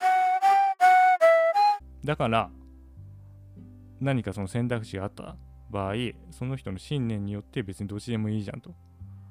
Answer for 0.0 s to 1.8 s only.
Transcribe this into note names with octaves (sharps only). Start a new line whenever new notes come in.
F#5
G5
F#5
E5
G#5